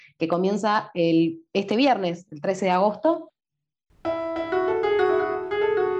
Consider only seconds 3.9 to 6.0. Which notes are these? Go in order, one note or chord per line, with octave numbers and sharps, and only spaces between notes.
E4
E4
F#4
A4
G#4
F#4
E4
F#4
G#4
A4
F#4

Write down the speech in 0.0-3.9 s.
que comienza el, este viernes, el 13 de agosto.